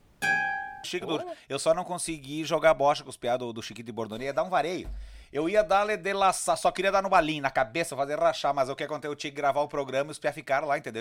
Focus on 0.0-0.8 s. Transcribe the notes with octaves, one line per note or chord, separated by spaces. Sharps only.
G5 G#5